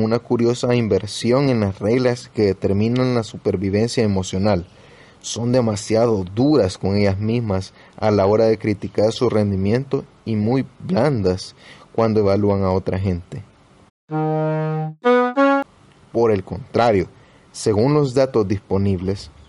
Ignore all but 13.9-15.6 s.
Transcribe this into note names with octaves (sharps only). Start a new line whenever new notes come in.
D#3
B3
C#4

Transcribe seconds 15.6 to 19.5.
Por el contrario, según los datos disponibles,